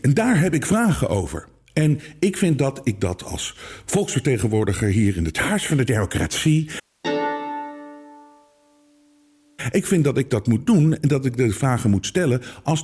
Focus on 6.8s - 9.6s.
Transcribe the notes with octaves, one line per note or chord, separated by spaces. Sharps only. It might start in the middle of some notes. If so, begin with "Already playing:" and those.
D4 A4 A#5